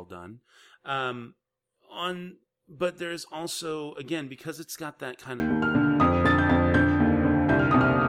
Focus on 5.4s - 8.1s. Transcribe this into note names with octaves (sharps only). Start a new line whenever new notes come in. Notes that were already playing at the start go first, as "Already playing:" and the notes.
Already playing: D#2 G6
D#2
F6
D3
F2 D#6
D3 A6
G6
F2 A6
D3 G6
D#2
D3
C2 G6
F6
C3 D#6
F6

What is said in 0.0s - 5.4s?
done. Um, on, but there's also, again, because it's got that kind